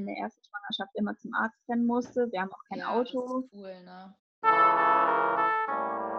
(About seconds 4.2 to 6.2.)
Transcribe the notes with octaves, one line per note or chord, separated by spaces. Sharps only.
C#2 C#3 E3 A4
A4
A#4
A4
A2 G3 A#3 C#4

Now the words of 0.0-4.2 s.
in der ersten Schwangerschaft immer zum Arzt rennen musste. Wir haben auch kein ja, Auto. Das ist cool, ne?